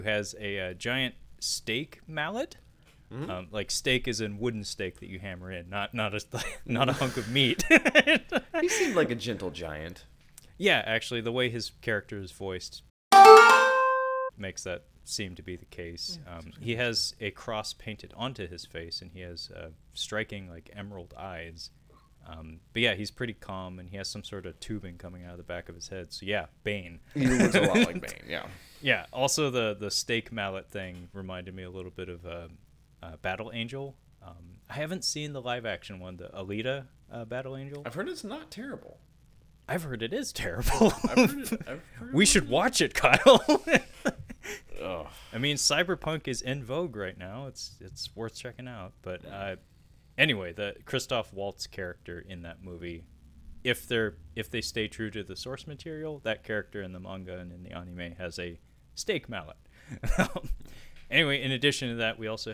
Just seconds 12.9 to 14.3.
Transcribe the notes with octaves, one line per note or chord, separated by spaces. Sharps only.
G4
A4
A#4
C5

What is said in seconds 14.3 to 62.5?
makes that seem to be the case. Um, he has a cross painted onto his face, and he has uh, striking like emerald eyes. Um, but yeah, he's pretty calm, and he has some sort of tubing coming out of the back of his head. So yeah, Bane. He looks a lot like Bane. Yeah, Yeah. Also, the the steak mallet thing reminded me a little bit of uh, uh, Battle Angel. Um, I haven't seen the live action one, the Alita uh, Battle Angel. I've heard it's not terrible. I've heard it is terrible. I've heard it, we it- should watch it, Kyle. I mean, cyberpunk is in vogue right now. It's it's worth checking out. But uh, anyway, the Christoph Waltz character in that movie, if they're if they stay true to the source material, that character in the manga and in the anime has a steak mallet. anyway, in addition to that, we also